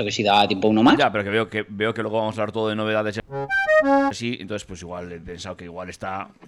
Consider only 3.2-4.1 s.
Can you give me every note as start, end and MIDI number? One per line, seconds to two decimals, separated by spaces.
3.30 3.44 49
3.50 3.65 79
3.67 3.80 75
3.83 4.08 61